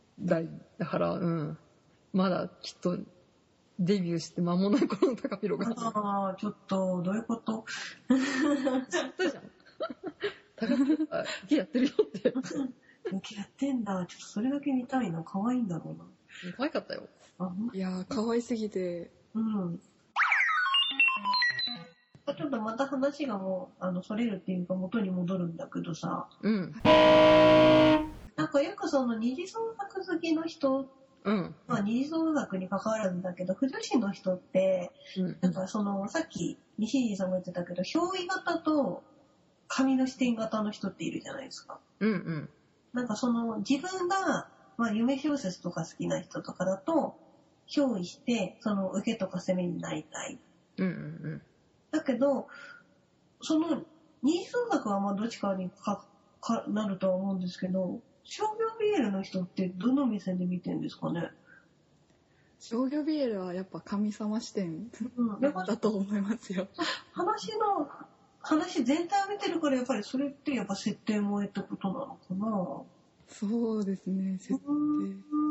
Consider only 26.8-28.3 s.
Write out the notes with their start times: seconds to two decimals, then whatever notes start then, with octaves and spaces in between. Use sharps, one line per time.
26.86 D#4 B4